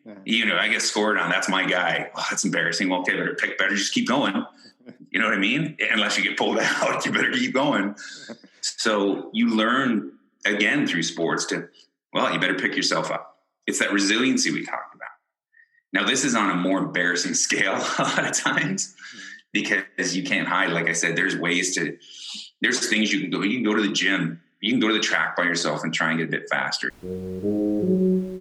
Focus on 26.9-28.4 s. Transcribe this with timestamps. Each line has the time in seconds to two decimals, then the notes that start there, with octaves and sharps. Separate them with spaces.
27.03 F#2
27.42 G#2
27.82 F#3